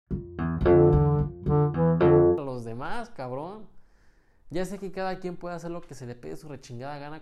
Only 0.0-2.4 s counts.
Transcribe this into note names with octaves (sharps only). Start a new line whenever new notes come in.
F2
E2
E2
F2 D3
E2
F2
F2 D3
E2 E3
F2 D3